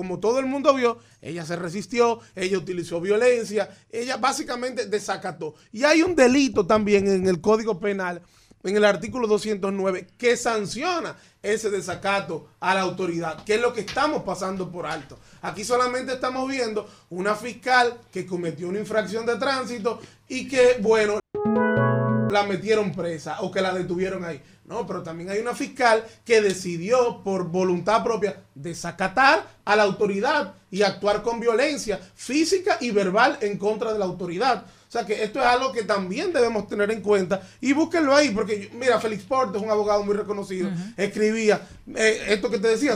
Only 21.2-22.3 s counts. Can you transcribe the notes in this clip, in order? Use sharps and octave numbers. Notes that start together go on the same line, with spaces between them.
G#4
A3
B4
B2 C#5
A3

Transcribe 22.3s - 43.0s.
la metieron presa o que la detuvieron ahí. No, pero también hay una fiscal que decidió por voluntad propia desacatar a la autoridad y actuar con violencia física y verbal en contra de la autoridad. O sea que esto es algo que también debemos tener en cuenta y búsquenlo ahí, porque yo- mira, Félix Portes, un abogado muy reconocido, escribía eh, esto que te decía,